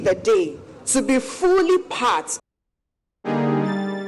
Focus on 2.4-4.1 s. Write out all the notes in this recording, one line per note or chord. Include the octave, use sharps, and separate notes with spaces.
D3 G3 A#3 D#4 G4 G#4
G3 A6